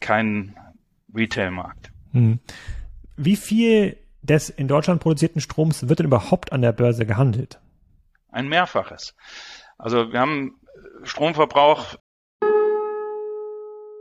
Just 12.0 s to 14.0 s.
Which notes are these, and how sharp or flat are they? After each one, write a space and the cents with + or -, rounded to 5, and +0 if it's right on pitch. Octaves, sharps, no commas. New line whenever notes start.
G#4 +35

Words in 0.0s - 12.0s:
kein Retailmarkt. Hm. Wie viel des in Deutschland produzierten Stroms wird denn überhaupt an der Börse gehandelt? Ein Mehrfaches. Also wir haben Stromverbrauch